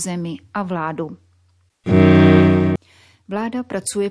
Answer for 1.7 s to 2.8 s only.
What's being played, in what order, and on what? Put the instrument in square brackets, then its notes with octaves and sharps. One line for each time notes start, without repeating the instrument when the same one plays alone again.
[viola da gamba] F#2 D#3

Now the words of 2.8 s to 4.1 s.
Vláda pracuje